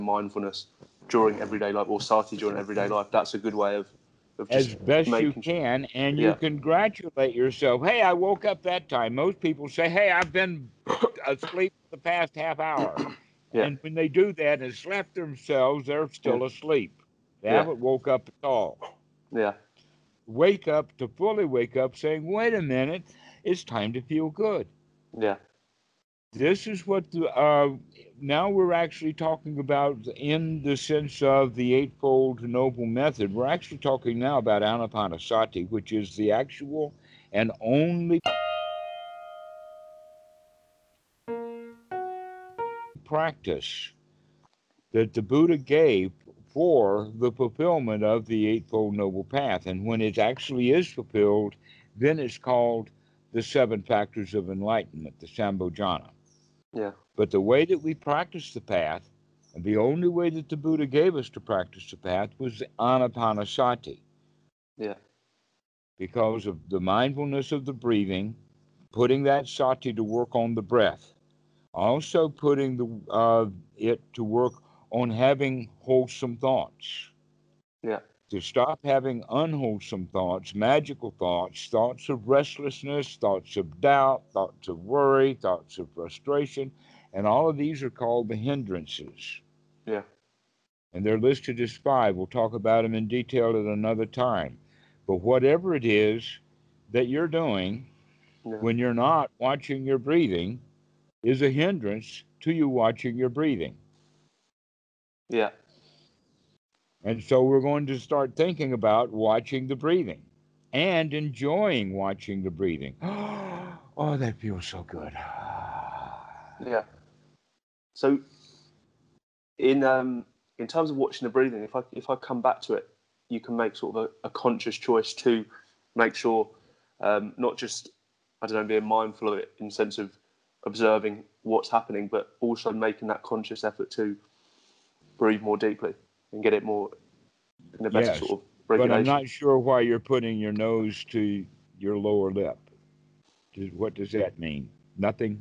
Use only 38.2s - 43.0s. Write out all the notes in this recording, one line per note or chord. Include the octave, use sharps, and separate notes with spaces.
D#5 F5
A#3
F#4
A#4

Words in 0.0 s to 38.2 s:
mindfulness during everyday life or sati during everyday life, that's a good way of, of as best you making sure- can, and you Yeah. congratulate yourself. Hey, I woke up that time. Most people say, "Hey, I've been asleep the past half hour," Yeah. and when they do that and slept themselves, they're still asleep. They Yeah. haven't woke up at all. Yeah. Wake up to fully wake up, saying, "Wait a minute, it's time to feel good." Yeah. This is what the, uh, now we're actually talking about in the sense of the Eightfold Noble Method. We're actually talking now about Anapanasati, which is the actual and only